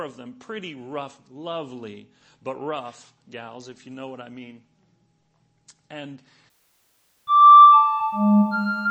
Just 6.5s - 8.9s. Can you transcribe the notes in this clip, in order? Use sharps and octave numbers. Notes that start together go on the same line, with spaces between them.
D6
A5
G#3
F6